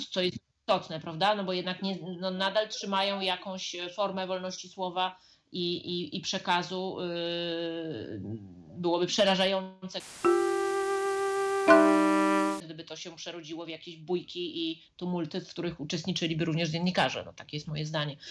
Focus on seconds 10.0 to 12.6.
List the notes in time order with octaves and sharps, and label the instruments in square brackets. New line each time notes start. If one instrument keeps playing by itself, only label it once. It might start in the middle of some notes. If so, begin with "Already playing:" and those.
[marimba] F4 [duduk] G4
[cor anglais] G3 [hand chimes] D#4 [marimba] E5 C6 F#6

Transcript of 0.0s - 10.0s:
Co jest istotne, prawda? No bo jednak nie, no nadal trzymają jakąś formę wolności słowa i, i, i przekazu yy, byłoby przerażające,